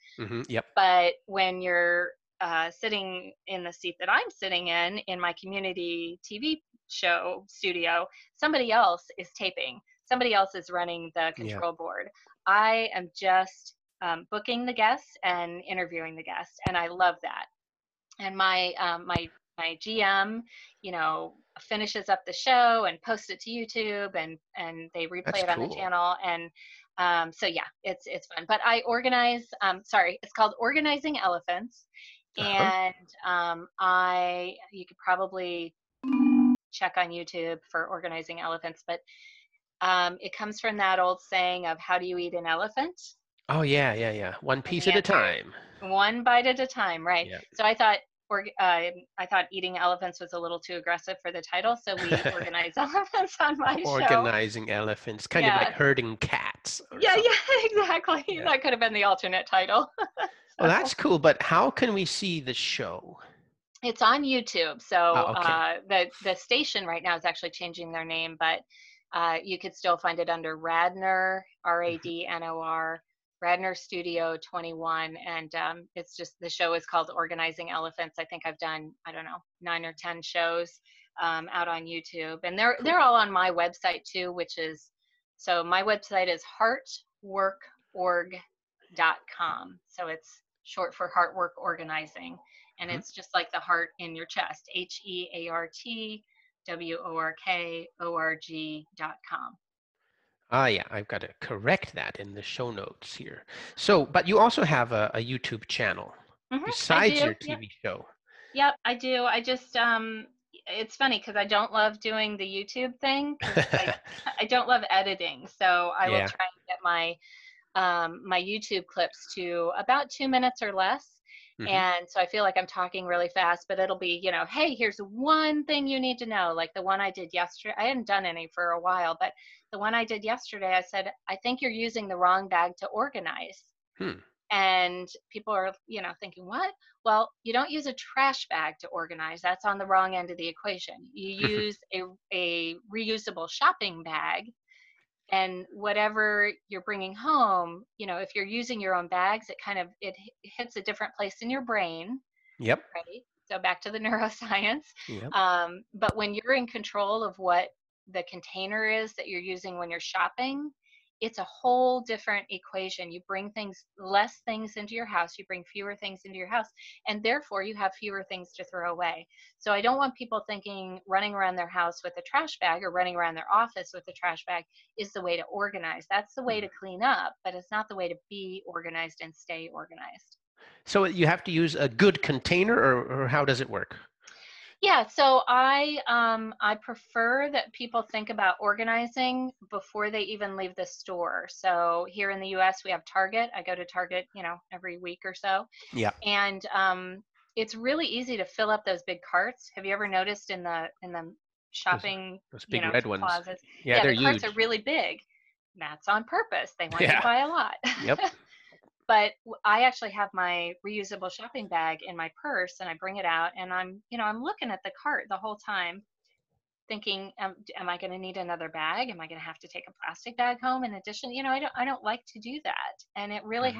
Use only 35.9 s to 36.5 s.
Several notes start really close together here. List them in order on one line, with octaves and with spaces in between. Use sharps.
C4 D4 B3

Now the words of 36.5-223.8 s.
check on YouTube for Organizing Elephants, but um, it comes from that old saying of how do you eat an elephant Oh yeah, yeah, yeah. One piece at a time. One bite at a time, right? Yeah. So I thought or uh, I thought eating elephants was a little too aggressive for the title, so we organized elephants on my Organizing show. Organizing elephants, kind yeah. of like herding cats. Yeah, something. yeah, exactly. Yeah. That could have been the alternate title. so. Well, that's cool. But how can we see the show? It's on YouTube. So oh, okay. uh, the the station right now is actually changing their name, but uh, you could still find it under Radnor, R A D N O R Radnor Studio 21, and um, it's just the show is called Organizing Elephants. I think I've done I don't know nine or ten shows um, out on YouTube, and they're they're all on my website too, which is so my website is heartworkorg.com. So it's short for Heartwork Organizing, and mm-hmm. it's just like the heart in your chest. H E A R T W O R K O R G dot G.com. Ah, yeah, I've got to correct that in the show notes here. So, but you also have a, a YouTube channel mm-hmm, besides your TV yep. show. Yep, I do. I just, um, it's funny because I don't love doing the YouTube thing. I, I, don't love editing, so I yeah. will try and get my um, my YouTube clips to about two minutes or less. Mm-hmm. And so I feel like I'm talking really fast, but it'll be, you know, hey, here's one thing you need to know. Like the one I did yesterday. I hadn't done any for a while, but the one I did yesterday, I said, I think you're using the wrong bag to organize. Hmm. And people are, you know, thinking, what? Well, you don't use a trash bag to organize. That's on the wrong end of the equation. You use a, a reusable shopping bag and whatever you're bringing home you know if you're using your own bags it kind of it hits a different place in your brain yep right so back to the neuroscience. Yep. Um, but when you're in control of what the container is that you're using when you're shopping, it's a whole different equation. You bring things, less things into your house, you bring fewer things into your house, and therefore you have fewer things to throw away. So I don't want people thinking running around their house with a trash bag or running around their office with a trash bag is the way to organize. That's the way to mm. clean up, but it's not the way to be organized and stay organized. So you have to use a good container, or, or how does it work? Yeah, so I um, I prefer that people think about organizing before they even leave the store. So here in the U.S. we have Target. I go to Target, you know, every week or so. Yeah. And um, it's really easy to fill up those big carts. Have you ever noticed in the in the shopping those, those big you know, red ones? Closets? Yeah, yeah they're the huge. carts are really big. That's on purpose. They want yeah. to buy a lot. Yep. but I actually have my reusable shopping bag in my purse and I bring it out and I'm, you know, I'm looking at the cart the whole time thinking, um, am I going to need another bag? Am I going to have to take a plastic bag home in addition? You know, I don't, I don't like to do that. And it really mm-hmm.